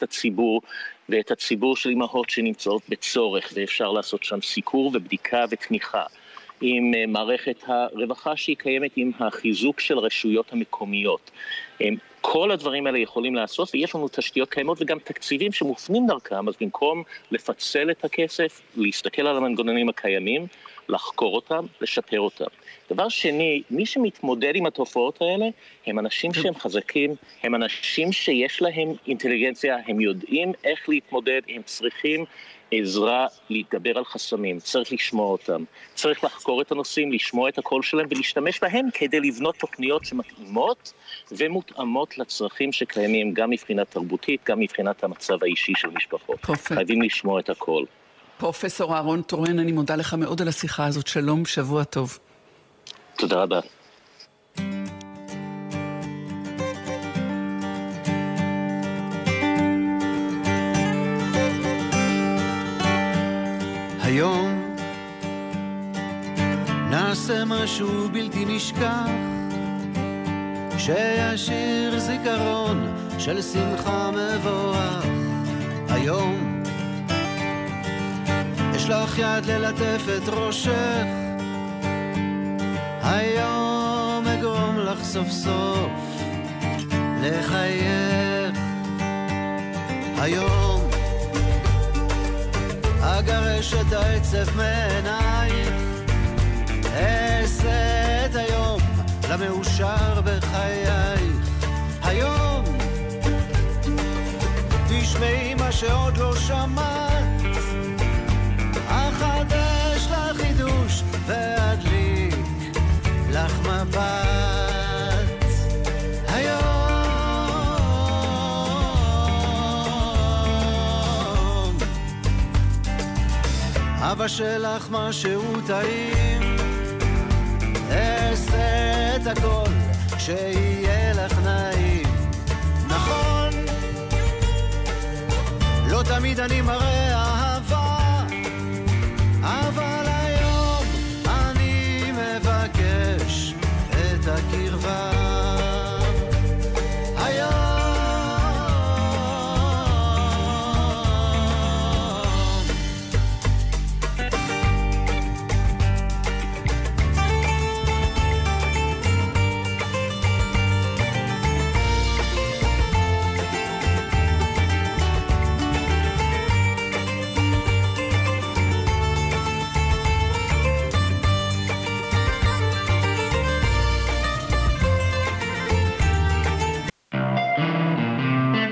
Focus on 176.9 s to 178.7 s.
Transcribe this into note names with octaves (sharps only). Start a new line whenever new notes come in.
C2
F5
D3 E3
A#2
C3
A3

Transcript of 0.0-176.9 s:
הציבור ואת הציבור של אימהות שנמצאות בצורך ואפשר לעשות שם סיקור ובדיקה ותמיכה. עם אה, מערכת הרווחה שהיא קיימת עם החיזוק של רשויות המקומיות. כל הדברים האלה יכולים לעשות, ויש לנו תשתיות קיימות וגם תקציבים שמופנים דרכם, אז במקום לפצל את הכסף, להסתכל על המנגנונים הקיימים, לחקור אותם, לשפר אותם. דבר שני, מי שמתמודד עם התופעות האלה, הם אנשים שהם חזקים, הם אנשים שיש להם אינטליגנציה, הם יודעים איך להתמודד, הם צריכים עזרה להתגבר על חסמים, צריך לשמוע אותם, צריך לחקור את הנושאים, לשמוע את הקול שלהם ולהשתמש בהם כדי לבנות תוכניות שמתאימות ומותאמות לצרכים שקיימים גם מבחינה תרבותית, גם מבחינת המצב האישי של משפחות. פרופ... חייבים לשמוע את הקול. פרופסור אהרון טורן, אני מודה לך מאוד על השיחה הזאת. שלום, שבוע טוב. תודה רבה. היום. נעשה משהו בלתי נשכח שישיר זיכרון של שמחה מבורך. היום. יש לך יד ללטף את ראשך. היום אגרום לך סוף סוף לחייך. היום אגרש את העצב מעינייך אעשה את היום למאושר בחייך היום תשמעי מה שעוד לא שמעת. אחדש לך חידוש ואדליק לך מבט אבא שלך משהו טעים. אעשה את הכל שיהיה לך נעים. נכון לא תמיד אני מראה אהבה אבל היום אני מבקש את הקרבה